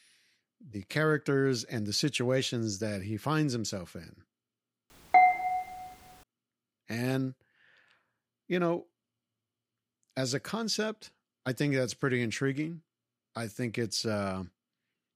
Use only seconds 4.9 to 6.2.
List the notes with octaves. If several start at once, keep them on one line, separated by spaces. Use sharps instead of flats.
F#5